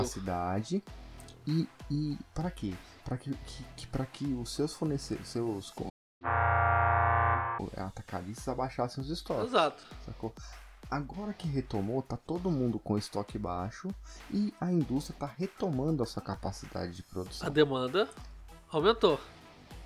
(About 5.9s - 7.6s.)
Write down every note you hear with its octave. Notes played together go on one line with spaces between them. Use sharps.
F2 A#2